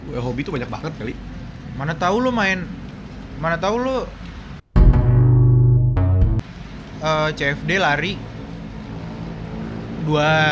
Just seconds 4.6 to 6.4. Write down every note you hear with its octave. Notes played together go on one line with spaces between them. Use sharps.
E1 A1 B2
G1 B2 C#4
F#2
A2